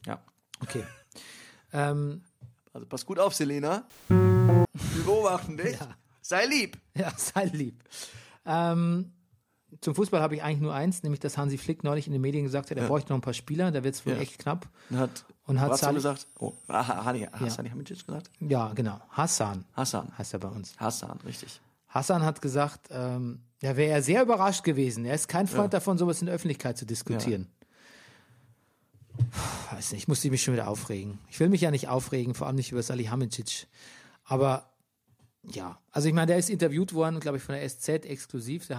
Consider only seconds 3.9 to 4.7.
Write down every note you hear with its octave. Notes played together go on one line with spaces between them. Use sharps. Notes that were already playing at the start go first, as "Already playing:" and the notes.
G#2 F#3
A#2
F3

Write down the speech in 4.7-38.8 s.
Wir beobachten dich. Sei lieb. Ja, sei lieb. Ähm, zum Fußball habe ich eigentlich nur eins, nämlich dass Hansi Flick neulich in den Medien gesagt hat, er Ja. bräuchte noch ein paar Spieler, da wird es wohl Ja. echt knapp. Und hat, Und hat Salih- gesagt, oh, ah, Hani, Hassan Hamicic gesagt? Ja, genau. Hassan Hassan. heißt er bei uns. Hassan, richtig. Hassan hat gesagt, ähm, ja, wäre er sehr überrascht gewesen. Er ist kein Freund davon, sowas in der Öffentlichkeit zu diskutieren. Puh, Weiß nicht, ich musste mich schon wieder aufregen. Ich will mich ja nicht aufregen, vor allem nicht über Salihamidzic. Aber ja, also ich meine, der ist interviewt worden, glaube ich, von der SZ exklusiv, der